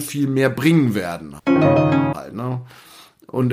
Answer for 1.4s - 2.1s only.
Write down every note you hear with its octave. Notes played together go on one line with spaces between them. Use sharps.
F3 C#4
D#3
C#3 D#5
D#3 D#5
C#4